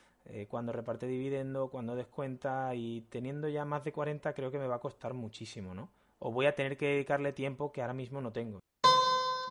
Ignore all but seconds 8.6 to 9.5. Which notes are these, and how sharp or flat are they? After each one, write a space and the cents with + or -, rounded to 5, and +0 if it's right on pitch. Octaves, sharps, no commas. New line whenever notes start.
C5 -35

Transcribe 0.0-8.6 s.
eh, cuando reparte dividendo, cuando descuenta y teniendo ya más de 40 creo que me va a costar muchísimo, ¿no? O voy a tener que dedicarle tiempo que ahora mismo no tengo.